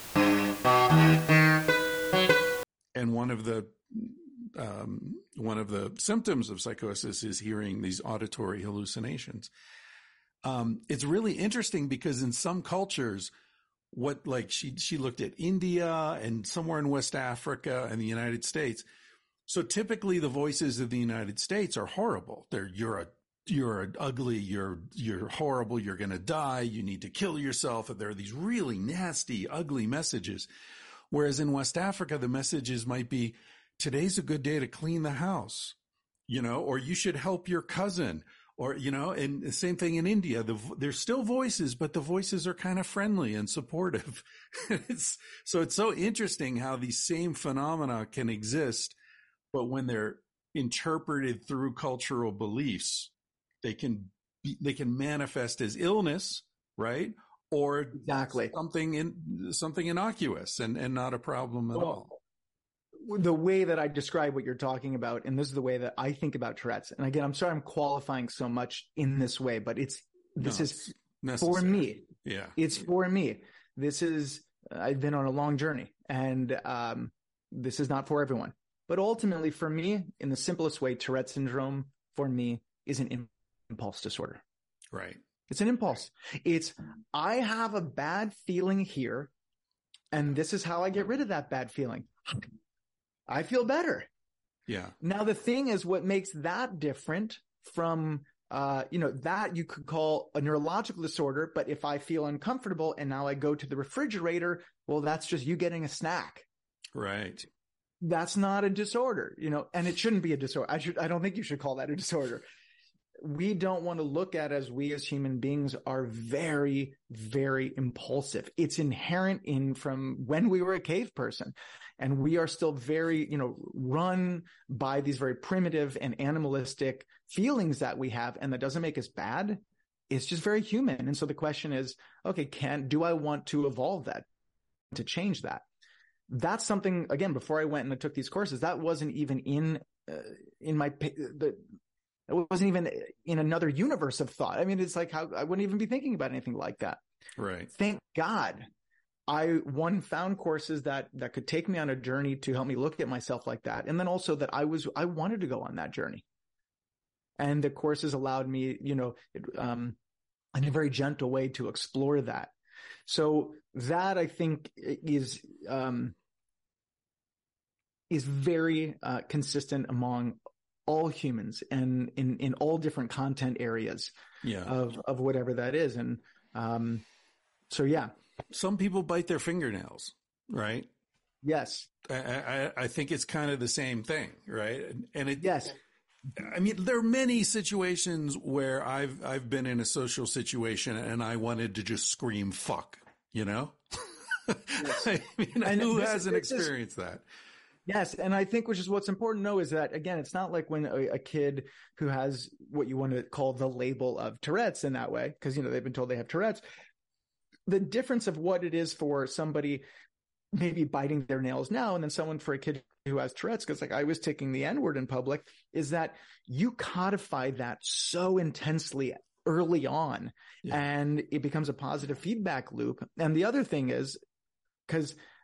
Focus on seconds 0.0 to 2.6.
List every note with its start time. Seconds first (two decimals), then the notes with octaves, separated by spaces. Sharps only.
0.16 G2
0.65 B2
0.90 D#2
1.29 D#3
1.68 B4
2.13 F#3
2.29 B4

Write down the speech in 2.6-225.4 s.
and one of the um, one of the symptoms of psychosis is hearing these auditory hallucinations. Um, it's really interesting because in some cultures, what like she she looked at India and somewhere in West Africa and the United States. So typically the voices of the United States are horrible. They're you're a you're ugly, you're, you're horrible, you're going to die, you need to kill yourself. And there are these really nasty, ugly messages. Whereas in West Africa, the messages might be, today's a good day to clean the house, you know, or you should help your cousin or, you know, and the same thing in India. The, there's still voices, but the voices are kind of friendly and supportive. it's, so it's so interesting how these same phenomena can exist, but when they're interpreted through cultural beliefs, they can be, they can manifest as illness, right? Or exactly something in something innocuous and, and not a problem at well, all. The way that I describe what you're talking about, and this is the way that I think about Tourette's. And again, I'm sorry I'm qualifying so much in this way, but it's this No, is for me. Yeah. It's for me. This is I've been on a long journey, and um, this is not for everyone. But ultimately, for me, in the simplest way, Tourette syndrome for me is an impulse disorder. Right. It's an impulse. It's, I have a bad feeling here and this is how I get rid of that bad feeling. I feel better. Yeah. Now, the thing is what makes that different from, uh, you know, that you could call a neurological disorder. But if I feel uncomfortable and now I go to the refrigerator, well, that's just you getting a snack. Right. That's not a disorder, you know, and it shouldn't be a disorder. I should, I don't think you should call that a disorder we don't want to look at as we as human beings are very, very impulsive. It's inherent in from when we were a cave person and we are still very, you know, run by these very primitive and animalistic feelings that we have. And that doesn't make us bad. It's just very human. And so the question is, okay, can, do I want to evolve that to change that? That's something again, before I went and I took these courses, that wasn't even in, uh, in my, the, it wasn't even in another universe of thought. I mean, it's like how I wouldn't even be thinking about anything like that. Right. Thank God I one found courses that that could take me on a journey to help me look at myself like that. And then also that I was I wanted to go on that journey. And the courses allowed me, you know, um in a very gentle way to explore that. So that I think is um is very uh, consistent among all humans and in, in all different content areas Yeah. of, of whatever that is. And, um, so yeah, Some people bite their fingernails, right? yes, I, I, I think it's kind of the same thing, right? And- it, yes, I mean, there are many situations where I've, I've been in a social situation and I wanted to just scream fuck, you know? I mean, And who hasn't this is- experienced that? Yes. And I think which is what's important to know is that again, it's not like when a, a kid who has what you want to call the label of Tourette's in that way, because, you know, they've been told they have Tourette's. The difference of what it is for somebody maybe biting their nails now and then someone for a kid who has Tourette's, because like I was taking the N word in public, is that you codify that so intensely early on Yeah. and it becomes a positive feedback loop. And the other thing is, because